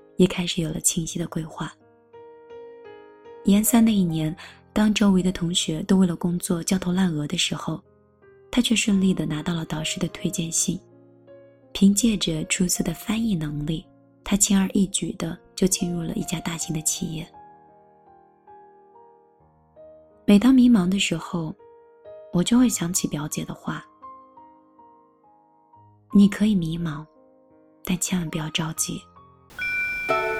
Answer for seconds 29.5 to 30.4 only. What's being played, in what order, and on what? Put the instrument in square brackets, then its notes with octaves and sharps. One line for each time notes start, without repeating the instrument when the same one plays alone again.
[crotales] F#6 D7
[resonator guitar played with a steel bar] F#4 A4 E5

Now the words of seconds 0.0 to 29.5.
也开始有了清晰的规划。研三那一年，当周围的同学都为了工作焦头烂额的时候，他却顺利的拿到了导师的推荐信。凭借着出色的翻译能力，他轻而易举的就进入了一家大型的企业。每当迷茫的时候，我就会想起表姐的话：“你可以迷茫，但千万不要着急，